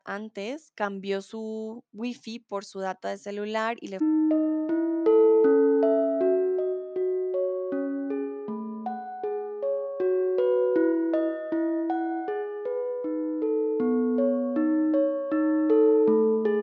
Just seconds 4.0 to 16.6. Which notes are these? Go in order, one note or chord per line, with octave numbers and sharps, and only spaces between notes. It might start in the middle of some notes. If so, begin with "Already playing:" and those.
Already playing: D#4
D#5
E4
A4
C#4
E5
F#4
D#5
F#4
C#5
C#4
G#4
A3
F#5
G#4
C#5
F#4
B4
E4
D#5
E4
F#5
G#4
B4
D#4
A4
B3
C#5
D#4
C#5
D#4
A4
A3
G#4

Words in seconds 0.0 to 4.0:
antes, cambió su wifi por su data de celular y le